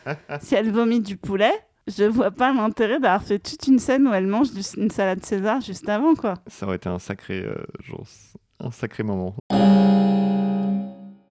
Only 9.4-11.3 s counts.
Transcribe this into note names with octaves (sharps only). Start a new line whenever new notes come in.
C2 C#3